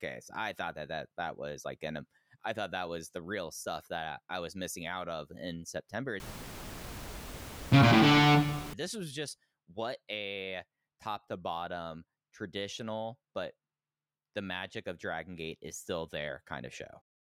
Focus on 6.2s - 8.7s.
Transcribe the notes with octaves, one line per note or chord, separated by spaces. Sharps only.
C#3
A#2
A2
D3